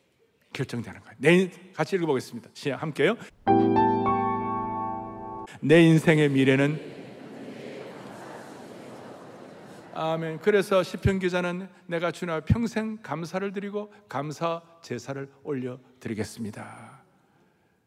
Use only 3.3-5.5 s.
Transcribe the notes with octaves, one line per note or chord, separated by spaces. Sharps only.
A2 G3 B3 G5
A5
C#6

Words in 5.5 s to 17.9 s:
내 인생의 미래는 아멘. 그래서 시편 기자는 내가 주나 평생 감사를 드리고 감사 제사를 올려 드리겠습니다.